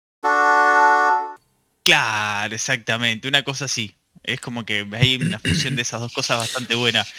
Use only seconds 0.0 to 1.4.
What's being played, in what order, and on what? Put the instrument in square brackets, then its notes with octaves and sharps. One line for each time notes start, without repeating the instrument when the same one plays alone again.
[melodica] D4 F#4 A4